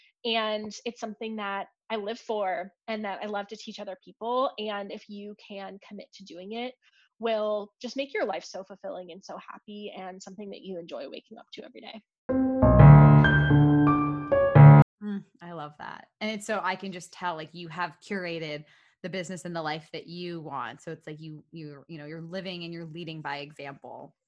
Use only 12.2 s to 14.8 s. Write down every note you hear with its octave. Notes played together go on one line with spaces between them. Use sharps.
C4
B1
D2
G6
D3
D6
C#5
D2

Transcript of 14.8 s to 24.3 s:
Mm, I love that. And it's so I can just tell like you have curated the business and the life that you want. So it's like you you you know, you're living and you're leading by example.